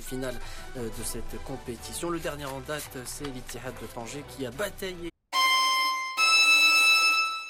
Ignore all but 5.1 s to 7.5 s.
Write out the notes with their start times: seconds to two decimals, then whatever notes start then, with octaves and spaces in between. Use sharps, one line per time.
5.33 C6
6.18 E6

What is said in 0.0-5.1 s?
finale de cette compétition. Le dernier en date, c'est l'Ittihad de Tanger qui a bataillé